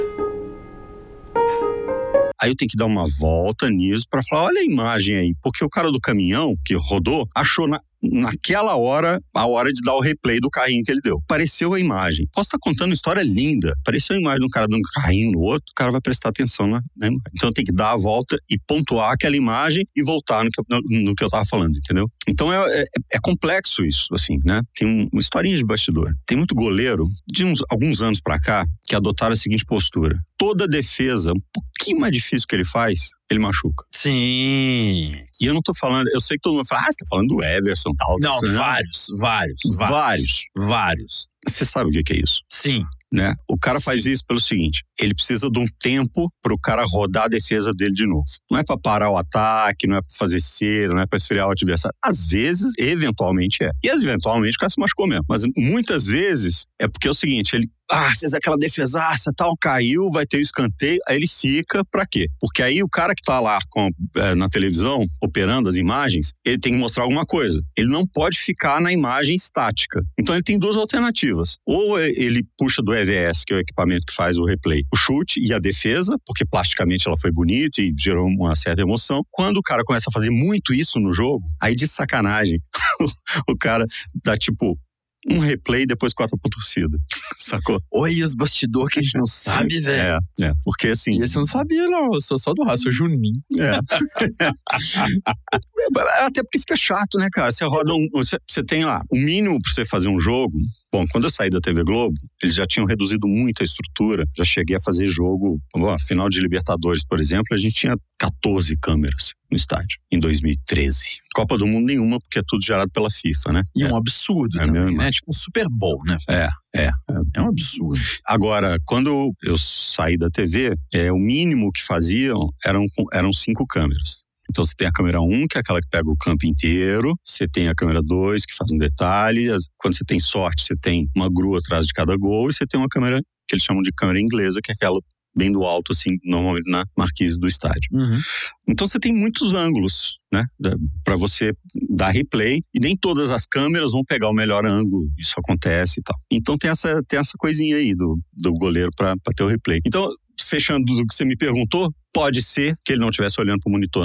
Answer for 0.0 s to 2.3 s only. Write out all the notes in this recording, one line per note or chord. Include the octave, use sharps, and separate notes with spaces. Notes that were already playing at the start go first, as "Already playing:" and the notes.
Already playing: G#4
G#4
A#4
G#4
C5
C#5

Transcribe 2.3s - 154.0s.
Aí eu tenho que dar uma volta nisso para falar, olha a imagem aí, porque o cara do caminhão que rodou achou na, naquela hora, a hora de dar o replay do carrinho que ele deu. Apareceu a imagem. Posso estar contando uma história linda. Apareceu a imagem do cara dando um carrinho no outro, o cara vai prestar atenção na, na imagem. Então tem que dar a volta e pontuar aquela imagem e voltar no que eu, no que eu tava falando, entendeu? Então é, é, é complexo isso, assim, né? Tem uma historinha de bastidor. Tem muito goleiro, de uns, alguns anos para cá, que adotaram a seguinte postura. Toda defesa, um pouquinho mais difícil que ele faz, ele machuca. Sim. E eu não tô falando, eu sei que todo mundo fala, ah, você tá falando do Everson tal. Não, vários, vários, vários, vários, vários. Você sabe o que é isso? Sim. Né? O cara faz isso pelo seguinte: ele precisa de um tempo para o cara rodar a defesa dele de novo. Não é para parar o ataque, não é para fazer cera, não é para esfriar o adversário. Às vezes, eventualmente é. E eventualmente o cara se machucou mesmo. Mas muitas vezes é porque é o seguinte: ele ah, fez aquela defesaça tal, caiu, vai ter o escanteio, aí ele fica para quê? Porque aí o cara que tá lá com, é, na televisão, operando as imagens, ele tem que mostrar alguma coisa. Ele não pode ficar na imagem estática. Então ele tem duas alternativas. Ou ele puxa do EVS, que é o equipamento que faz o replay, o chute e a defesa, porque plasticamente ela foi bonita e gerou uma certa emoção. Quando o cara começa a fazer muito isso no jogo, aí de sacanagem, o cara dá tipo um replay e depois quatro pra torcida. Sacou? Oi, os bastidores que a gente não sabe, velho. É, é. Porque assim. Esse eu não sabia, não. Eu sou só do raço, sou Juninho. É. Até porque fica chato, né, cara? Você roda um. Você, você tem lá, o mínimo pra você fazer um jogo. Bom, quando eu saí da TV Globo, eles já tinham reduzido muito a estrutura. Já cheguei a fazer jogo. Bom, final de Libertadores, por exemplo, a gente tinha 14 câmeras no estádio, em 2013. Copa do Mundo nenhuma, porque é tudo gerado pela FIFA, né? E é um absurdo é também, né? Tipo um Super Bowl, né? É, é. É um absurdo. Agora, quando eu saí da TV, é, o mínimo que faziam eram, eram cinco câmeras. Então você tem a câmera 1, que é aquela que pega o campo inteiro, você tem a câmera 2, que faz um detalhe, quando você tem sorte, você tem uma grua atrás de cada gol, e você tem uma câmera que eles chamam de câmera inglesa, que é aquela bem do alto, assim, normalmente na marquise do estádio. Uhum. Então você tem muitos ângulos, né, para você dar replay e nem todas as câmeras vão pegar o melhor ângulo. Isso acontece e tal. Então tem essa tem essa coisinha aí do, do goleiro para ter o replay. Então fechando do que você me perguntou, Pode ser que ele não estivesse olhando pro monitor